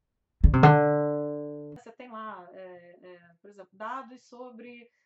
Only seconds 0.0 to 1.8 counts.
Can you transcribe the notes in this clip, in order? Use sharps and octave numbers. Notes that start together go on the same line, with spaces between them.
D3
C3
D3